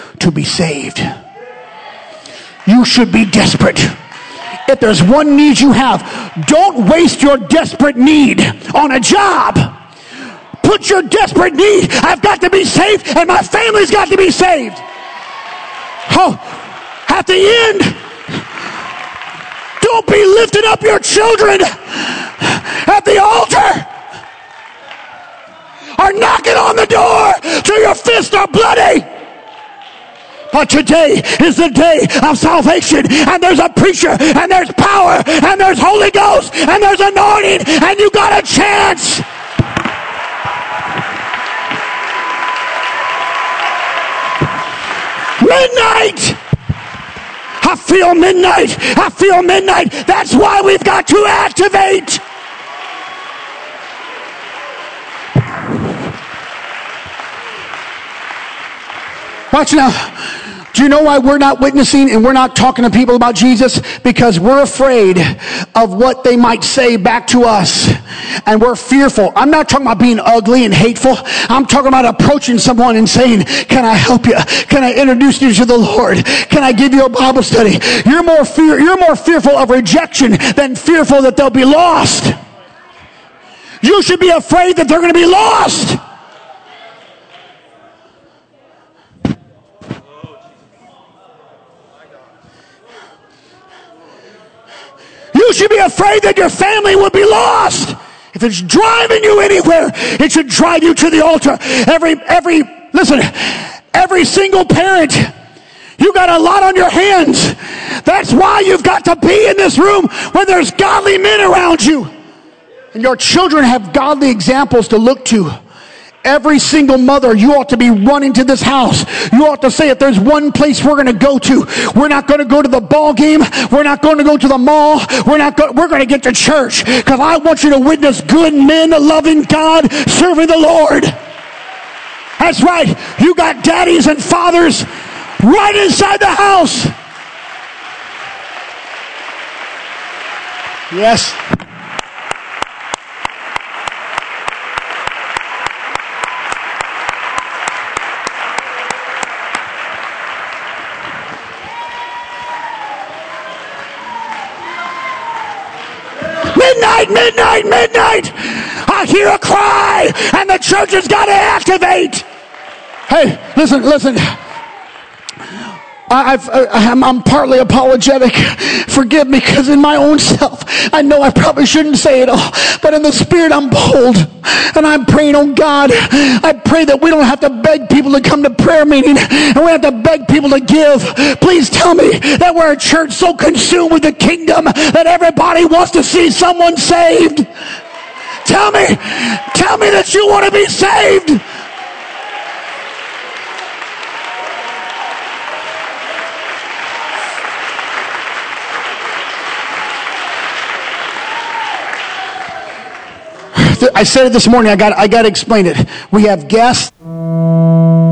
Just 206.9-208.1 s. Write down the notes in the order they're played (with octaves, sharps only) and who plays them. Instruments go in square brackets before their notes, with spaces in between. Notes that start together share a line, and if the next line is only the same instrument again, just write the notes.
[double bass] E3